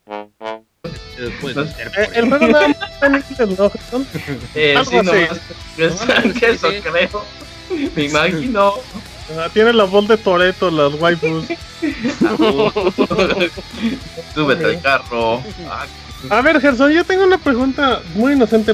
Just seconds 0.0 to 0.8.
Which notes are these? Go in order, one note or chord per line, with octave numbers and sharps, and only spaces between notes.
G#2
A2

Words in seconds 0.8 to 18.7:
Eh, el juego nada más está en ¿no, Gerson? Eh, Algo sí, no, es eso sí. creo. Me imagino. Ah, tiene la voz de Toreto, las waifus. Súbete al carro. A ver, Gerson, yo tengo una pregunta muy inocente.